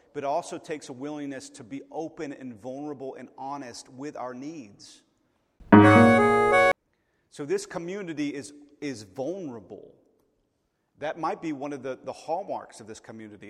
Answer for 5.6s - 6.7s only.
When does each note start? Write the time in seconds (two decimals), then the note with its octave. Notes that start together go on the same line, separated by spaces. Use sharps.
5.72 G#2
5.83 C#5 F#5
5.95 A#2
6.17 G#4
6.51 C#5 F#5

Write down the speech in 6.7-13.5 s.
So this community is, is vulnerable. That might be one of the, the hallmarks of this community.